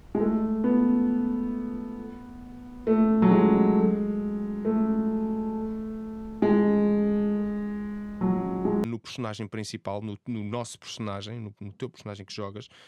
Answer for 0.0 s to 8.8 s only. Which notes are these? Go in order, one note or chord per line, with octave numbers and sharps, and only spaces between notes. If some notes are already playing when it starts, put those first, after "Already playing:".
G#3
A3
B3
A3
F#3
G#3
A3
G#3
F#3
G#3